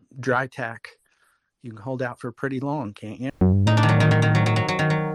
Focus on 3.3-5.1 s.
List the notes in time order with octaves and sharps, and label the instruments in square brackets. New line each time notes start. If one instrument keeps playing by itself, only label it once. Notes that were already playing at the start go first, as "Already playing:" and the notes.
[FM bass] F#2
G2
[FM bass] A2 [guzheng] D#4
[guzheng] D4
D#3
F#3
D#3
D#3
D#3
F#3
F#3
F#3
F#3
D#3
F#3